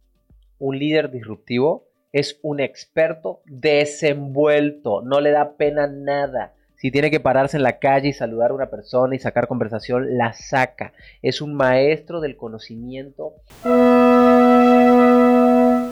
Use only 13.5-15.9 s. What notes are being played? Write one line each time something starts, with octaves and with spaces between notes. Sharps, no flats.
B3 E5